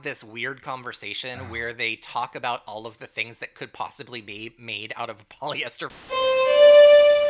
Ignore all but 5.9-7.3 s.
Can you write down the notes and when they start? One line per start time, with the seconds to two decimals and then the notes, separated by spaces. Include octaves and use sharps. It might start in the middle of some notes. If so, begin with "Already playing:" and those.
6.10 C5
6.48 D5